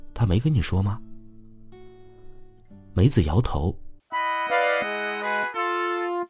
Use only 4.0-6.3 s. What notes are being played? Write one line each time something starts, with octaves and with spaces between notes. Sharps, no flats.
E4 D#5 F#5 B5
B4 D5 F5
G#3
F#4 G#4 B4
F4 A4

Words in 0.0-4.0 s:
他没跟你说吗？梅子摇头，